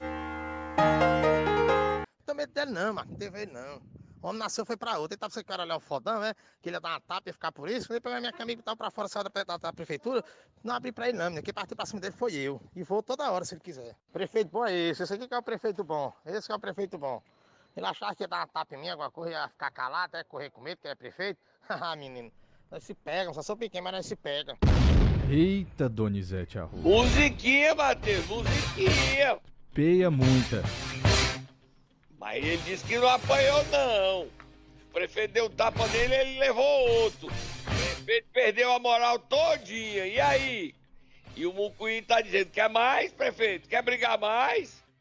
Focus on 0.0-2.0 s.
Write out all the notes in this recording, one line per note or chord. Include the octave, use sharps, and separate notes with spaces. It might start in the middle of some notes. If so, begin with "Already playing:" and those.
Already playing: D#2 D#3 C5
D#2 D#3 D#5 G#5
C5 F5
A#4 D#5
A#4
G#4
A#4
G#4 C5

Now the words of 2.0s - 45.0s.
Não tenho medo dele não, mano. Não teve ele não. O homem nasceu foi pra outra. Ele tava que era olhar o fodão, né? Que ele ia dar uma tapa e ficar por isso. Quando ele pegou a minha camisa e botou pra fora saiu da, da, da prefeitura, não abri pra ele não, menino. Quem partiu pra cima dele foi eu. E vou toda hora se ele quiser. Prefeito bom é esse. Esse aqui que é o prefeito bom. Esse que é o prefeito bom. Ele achava que ia dar uma tapa em mim, alguma coisa, ia ficar calado, até correr com medo, que é prefeito. Haha, menino. Nós se pegam, só sou pequeno, mas nós se pegam. Eita, Donizete Arruda. Musiquinha, Matheus, musiquinha. Peia muita. Mas ele disse que não apanhou, não. O prefeito deu um tapa nele ele levou outro. O prefeito perdeu a moral todinha. E aí? E o Mucuim tá dizendo, quer mais, prefeito? Quer brigar mais?